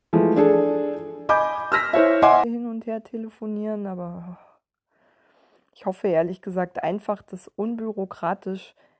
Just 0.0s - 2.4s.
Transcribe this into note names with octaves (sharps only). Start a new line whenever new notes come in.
E3 F3 G#3 A3
D4 G#4 A4
D#5 G#5 B5 D6 G6
E6 F6 A#6 B6
E4 C5 C#5 E5
D#5 E5 F#5 G#5 C6 D6